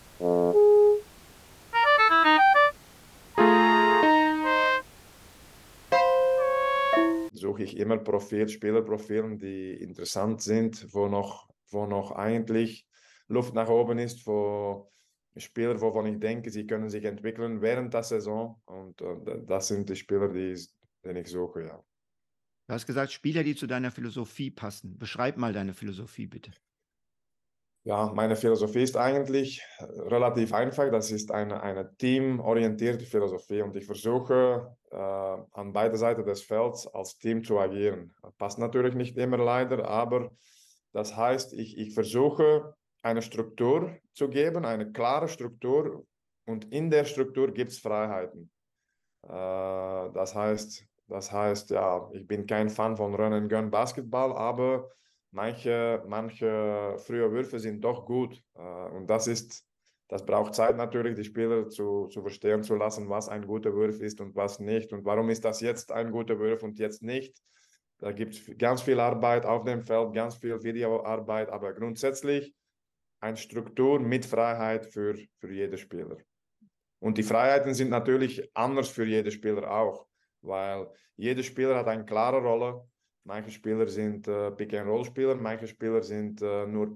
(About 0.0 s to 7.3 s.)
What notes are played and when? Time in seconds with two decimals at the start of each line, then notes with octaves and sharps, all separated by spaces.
0.21 F2
0.54 G#4
1.74 A#4
1.85 D5
1.98 A4
2.10 E4
2.24 D#4
2.38 G5
2.55 D5
3.38 A3 F4 G#4 A#5
4.03 D#4
4.45 C5
5.92 C5 F5 B5
6.40 C#5
6.93 E4 E5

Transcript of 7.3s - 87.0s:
suche ich immer Profil, Spielerprofilen, die interessant sind, wo noch, wo noch eigentlich Luft nach oben ist, wo Spieler, wovon ich denke, sie können sich entwickeln während der Saison. Und, und das sind die Spieler, die, die ich suche, ja. Du hast gesagt, Spieler, die zu deiner Philosophie passen. Beschreib mal deine Philosophie, bitte. Ja, meine Philosophie ist eigentlich relativ einfach. Das ist eine, eine teamorientierte Philosophie und ich versuche äh, an beide Seiten des Felds als Team zu agieren. Passt natürlich nicht immer leider, aber das heißt, ich, ich versuche eine Struktur zu geben, eine klare Struktur und in der Struktur gibt es Freiheiten. Äh, das heißt, das heißt, ja, ich bin kein Fan von Run and Gun Basketball, aber manche, manche frühe Würfe sind doch gut. Äh, und das ist, das braucht Zeit natürlich, die Spieler zu, zu verstehen zu lassen, was ein guter Wurf ist und was nicht. Und warum ist das jetzt ein guter Wurf und jetzt nicht? Da gibt es ganz viel Arbeit auf dem Feld, ganz viel Videoarbeit, aber grundsätzlich eine Struktur mit Freiheit für, für jeden Spieler. Und die Freiheiten sind natürlich anders für jeden Spieler auch, weil jeder Spieler hat eine klare Rolle Manche Spieler sind äh, Pick-and-Roll-Spieler, manche Spieler sind äh, nur